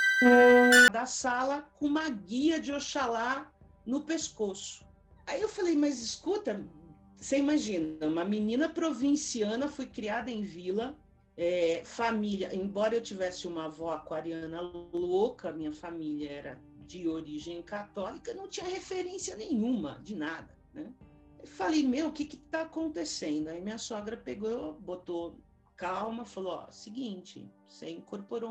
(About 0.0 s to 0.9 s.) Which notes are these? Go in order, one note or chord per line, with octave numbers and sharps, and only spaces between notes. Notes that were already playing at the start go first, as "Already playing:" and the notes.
Already playing: G6 B6
B3
F#6 A6